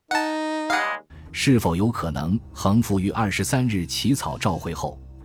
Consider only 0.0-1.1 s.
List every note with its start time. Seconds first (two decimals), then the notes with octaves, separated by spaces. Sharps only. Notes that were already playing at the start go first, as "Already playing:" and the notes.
0.11 D#4 F#5 A5
0.70 D#2 G3 G#3 F5 F#5